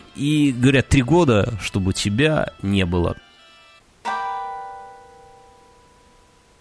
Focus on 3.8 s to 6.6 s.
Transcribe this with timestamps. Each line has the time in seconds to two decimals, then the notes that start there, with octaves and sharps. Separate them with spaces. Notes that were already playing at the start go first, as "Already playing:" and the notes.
4.05 A#4 B4 D5 G5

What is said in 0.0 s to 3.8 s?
и говорят, три года, чтобы тебя не было.